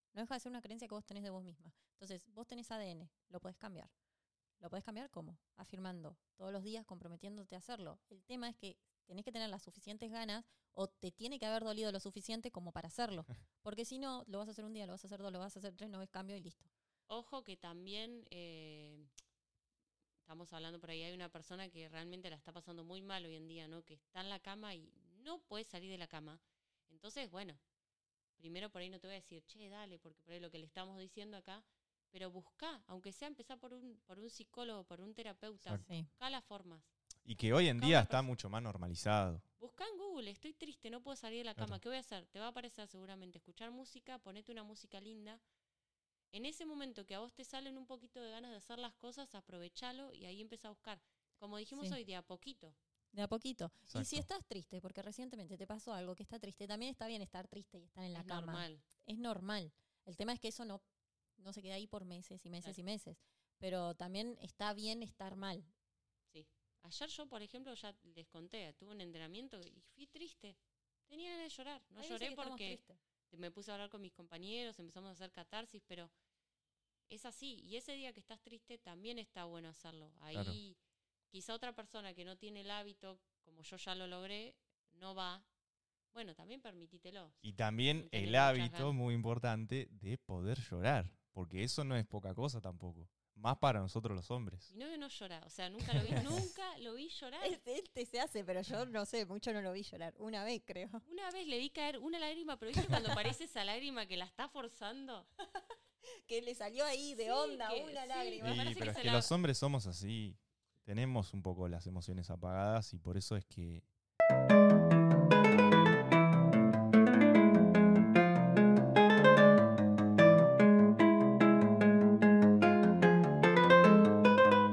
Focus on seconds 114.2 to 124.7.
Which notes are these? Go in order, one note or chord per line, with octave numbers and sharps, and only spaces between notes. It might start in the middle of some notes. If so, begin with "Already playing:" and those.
Already playing: E5
C2
G#3 D5
E2
E3
D2
G#3 B4
A4
G#2
B4
E3 B4
A4
C2
E3 E4
C2
A2
A2
A2 A3
B3
A2
D4
G#3 E4
F2
G#3
A2
F3 F4
C2
G#3
C2
G#3 G#4
A4
D2
C5
G#3 D5
A2
G#2
G#2
E3 D5
C2
G#3
A2
G#3 E4
C2
G#3 E4
A2
G#3
A2
G#3
G#2
G#3 F4
F2
F3 G#4
D2
F3 A4
B4
F2
C5
G#3 A4
G#2
G#2 B4
C5
G#2
B4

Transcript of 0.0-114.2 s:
No deja de ser una creencia que vos tenés de vos misma. Entonces, vos tenés ADN, lo podés cambiar. ¿Lo podés cambiar cómo? Afirmando, todos los días comprometiéndote a hacerlo. El tema es que tenés que tener las suficientes ganas o te tiene que haber dolido lo suficiente como para hacerlo. Porque si no, lo vas a hacer un día, lo vas a hacer dos, lo vas a hacer tres, no ves cambio y listo. Ojo que también eh, estamos hablando por ahí, hay una persona que realmente la está pasando muy mal hoy en día, ¿no? Que está en la cama y no puede salir de la cama. Entonces, bueno, primero por ahí no te voy a decir, che, dale, porque por ahí lo que le estamos diciendo acá, pero busca, aunque sea empezar por un, por un psicólogo, por un terapeuta. Sí. busca las formas. Y que hoy en día está persona- mucho más normalizado. Busca en Google, estoy triste, no puedo salir de la cama. Claro. ¿Qué voy a hacer? Te va a aparecer seguramente escuchar música, ponete una música linda. En ese momento que a vos te salen un poquito de ganas de hacer las cosas, aprovechalo y ahí empieza a buscar. Como dijimos Sí. hoy, de a poquito. De a poquito. Y si estás triste, porque recientemente te pasó algo que está triste, también está bien estar triste y estar en la es cama. normal. Es normal. El tema es que eso no, no se queda ahí por meses y meses Claro. y meses. Pero también está bien estar mal. Ayer yo, por ejemplo, ya les conté, tuve un entrenamiento y fui triste. Tenía ganas de llorar. No lloré porque me puse a hablar con mis compañeros, empezamos a hacer catarsis, pero es así. Y ese día que estás triste también está bueno hacerlo. Ahí Claro. quizá otra persona que no tiene el hábito, como yo ya lo logré, no va. Bueno, también permitítelo. Y también el hábito, muy importante, de poder llorar. Porque eso no es poca cosa tampoco. Más para nosotros los hombres. Y no de no llorar. O sea, nunca lo vi, nunca lo vi llorar. Este se hace, pero yo no sé, mucho no lo vi llorar. Una vez, creo. Una vez le vi caer una lágrima, pero ¿viste cuando parece esa lágrima que la está forzando? Que le salió ahí de Sí, onda que- una sí. lágrima. Sí, pero que es que la- los hombres somos así. Tenemos un poco las emociones apagadas y por eso es que